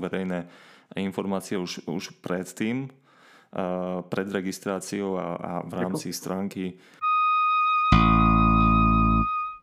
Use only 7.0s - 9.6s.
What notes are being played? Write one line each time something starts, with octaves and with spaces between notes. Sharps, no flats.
D#6
A1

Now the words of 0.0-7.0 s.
verejné informácie už, už predtým, uh, pred registráciou a, a v rámci stránky,